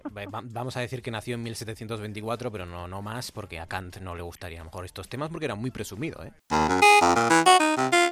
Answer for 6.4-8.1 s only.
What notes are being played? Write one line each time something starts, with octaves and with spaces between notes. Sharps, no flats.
D#2
F#2
G#4
F2
A#2
E3
F#4
D#4
C3
F4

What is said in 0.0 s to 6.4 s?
Va- va- Vamos a decir que nació en 1724, pero no, no más, porque a Kant no le gustaría a lo mejor estos temas, porque era muy presumido, ¿eh?